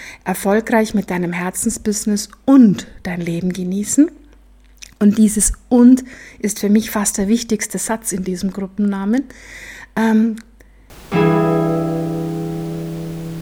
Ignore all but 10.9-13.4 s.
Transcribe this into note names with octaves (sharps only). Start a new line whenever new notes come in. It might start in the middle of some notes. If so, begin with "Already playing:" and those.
G2 E3 E4 G#4